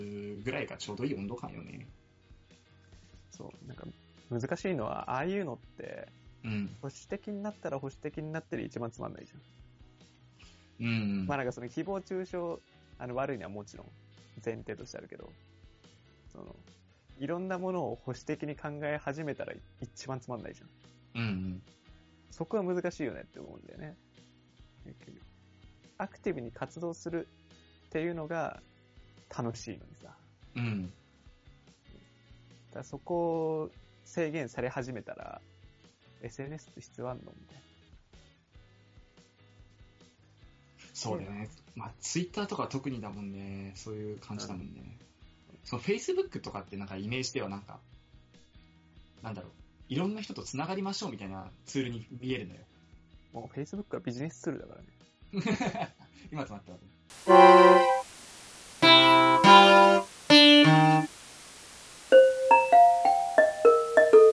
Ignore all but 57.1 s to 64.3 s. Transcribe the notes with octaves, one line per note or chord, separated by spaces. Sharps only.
F#3 F4 C5 G5 B5
C3 E4
G3 F4
D4
D#3
C5
A#5
F5
G5
D#5
A#4
D#5
A4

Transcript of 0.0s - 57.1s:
ぐらいがちょうどいい温度感よね。そう、なんか、難しいのは、ああいうのって、うん。保守的になったら保守的になってる一番つまんないじゃん。うん。まあなんかその誹謗中傷、あの悪いのはもちろん前提としてあるけど、その、いろんなものを保守的に考え始めたら一番つまんないじゃん。うん。そこは難しいよねって思うんだよね。アクティブに活動するっていうのが楽しいのにさ。うん。だそこを制限され始めたら、SNS って必要あんのみたいな。そうだよね。まあ、ツイッターとか特にだもんね。そういう感じだもんね。その Facebook とかってなんかイメージではなんか、なんだろう。いろんな人と繋がりましょうみたいなツールに見えるのよ。もう Facebook はビジネスツールだからね。今となってはね。